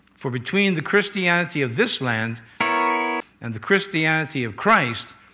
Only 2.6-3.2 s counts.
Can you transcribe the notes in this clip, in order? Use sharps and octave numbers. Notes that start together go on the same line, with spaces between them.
B3 E4 A#4 C#5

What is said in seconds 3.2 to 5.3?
and the Christianity of Christ,